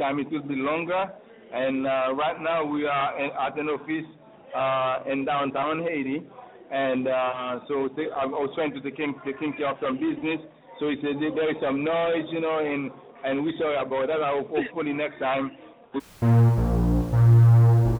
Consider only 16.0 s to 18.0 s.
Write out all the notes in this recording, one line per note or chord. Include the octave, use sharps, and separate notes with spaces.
A#2
A#1
A#2
F#1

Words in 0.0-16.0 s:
time it will be longer. And uh, right now we are at an office uh, in downtown Haiti and uh, so th- I was trying to take, taking care of some business. So he said there is some noise, you know, and and we sorry about that. Hopefully next time we